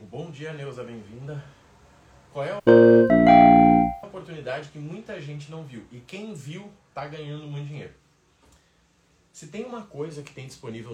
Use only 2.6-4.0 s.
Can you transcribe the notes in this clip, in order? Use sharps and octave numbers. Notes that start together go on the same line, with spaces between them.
A#2 C5 G6
A#1 E5
F5 G5